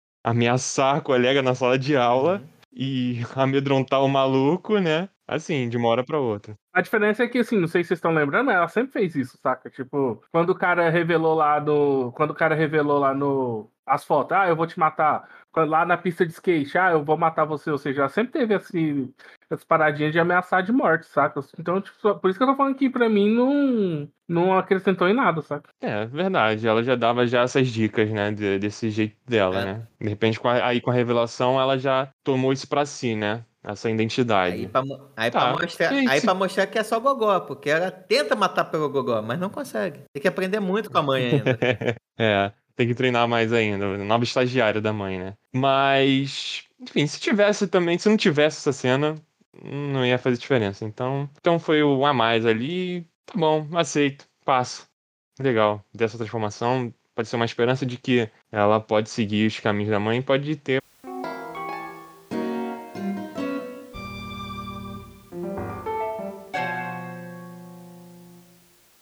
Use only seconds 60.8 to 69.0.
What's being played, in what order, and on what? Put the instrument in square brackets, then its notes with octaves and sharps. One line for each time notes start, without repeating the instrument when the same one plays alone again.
[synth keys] C4 F#4
[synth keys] E3 [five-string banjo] E4 [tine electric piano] A#4 F5
[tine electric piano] G4 C#6
[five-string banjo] G#5 A5
[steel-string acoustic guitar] A#3 C#4 D#4 F#4
G3 F4
D#4
B3 C#4 E5
[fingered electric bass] G1 E2 [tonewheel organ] A#2 G3 [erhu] D6
[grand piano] F3
G3
G#1
D6
A4
E5
G3
[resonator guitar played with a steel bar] B2 F3 C5 C#5 F#5